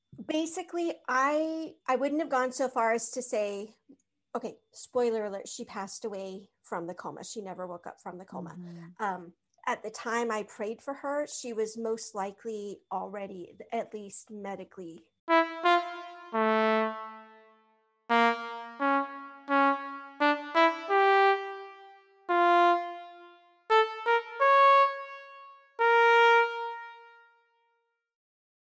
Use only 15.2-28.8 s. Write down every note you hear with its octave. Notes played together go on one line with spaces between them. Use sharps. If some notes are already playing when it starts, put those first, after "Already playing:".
E4
F4
A3
A#3
C#4
C#4
D4
E4
G4
F4
A4
A#4
C#5
A#4